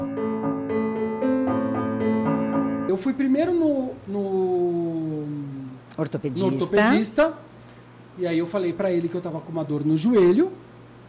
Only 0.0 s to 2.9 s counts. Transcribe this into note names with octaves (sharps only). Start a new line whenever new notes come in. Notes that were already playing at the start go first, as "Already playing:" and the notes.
Already playing: A1
A3
A1
A3
A3
C4
A2
A2
A3
A1
A1